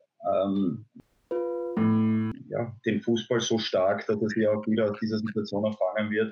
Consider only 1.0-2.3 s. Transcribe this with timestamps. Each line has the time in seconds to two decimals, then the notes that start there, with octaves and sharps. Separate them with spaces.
1.31 F4 B4
1.77 A2 A3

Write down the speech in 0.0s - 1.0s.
ähm,